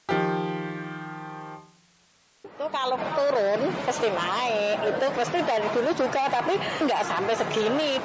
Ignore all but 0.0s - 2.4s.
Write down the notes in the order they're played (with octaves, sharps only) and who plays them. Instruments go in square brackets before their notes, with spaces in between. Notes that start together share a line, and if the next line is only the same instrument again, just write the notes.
[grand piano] D#3 F3 G4